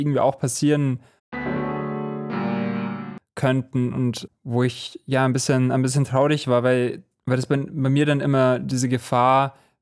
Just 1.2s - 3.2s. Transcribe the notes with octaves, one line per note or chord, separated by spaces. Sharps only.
D2 B3 B6
D3 F#3 A3
G#4
A#2 G3 A#3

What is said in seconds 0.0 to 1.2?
irgendwie auch passieren